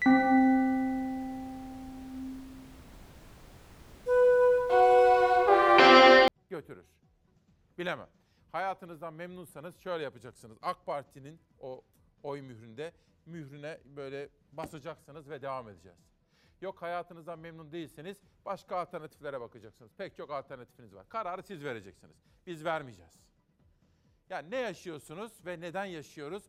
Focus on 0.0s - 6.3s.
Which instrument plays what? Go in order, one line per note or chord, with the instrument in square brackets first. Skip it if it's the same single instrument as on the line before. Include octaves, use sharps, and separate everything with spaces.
[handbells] C4 B6
[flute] B4
[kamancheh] F#4 [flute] B4
[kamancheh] F4 [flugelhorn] G4 [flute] D5
[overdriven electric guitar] C5 G5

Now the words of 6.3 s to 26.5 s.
götürür. Bilemem. Hayatınızdan memnunsanız şöyle yapacaksınız. AK Parti'nin o oy mühründe mührüne böyle basacaksınız ve devam edeceğiz. Yok hayatınızdan memnun değilseniz başka alternatiflere bakacaksınız. Pek çok alternatifiniz var. Kararı siz vereceksiniz. Biz vermeyeceğiz. Yani ne yaşıyorsunuz ve neden yaşıyoruz?